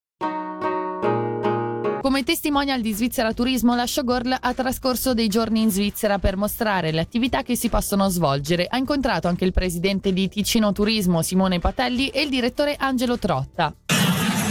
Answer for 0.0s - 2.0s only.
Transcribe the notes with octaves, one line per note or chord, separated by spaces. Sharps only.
F#3 D#4 F#4
F#3 D#4 F#4
A#2 G#3 D#4
A#2 G#3 D#4
C#3 G#3 F#4